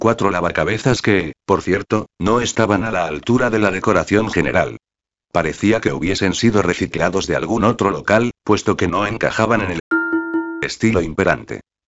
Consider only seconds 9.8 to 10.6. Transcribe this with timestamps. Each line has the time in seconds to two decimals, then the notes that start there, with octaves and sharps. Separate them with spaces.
9.91 E4 F6
10.13 E4
10.34 E4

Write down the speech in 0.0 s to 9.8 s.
cuatro lavacabezas que, por cierto, no estaban a la altura de la decoración general. Parecía que hubiesen sido reciclados de algún otro local, puesto que no encajaban en el